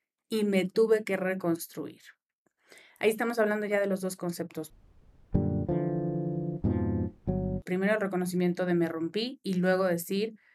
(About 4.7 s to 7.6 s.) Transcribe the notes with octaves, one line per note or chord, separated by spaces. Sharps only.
F#2 A#2 D3 G3
D3 E3 F3
F2 G#2 B2 F3
G1 F#3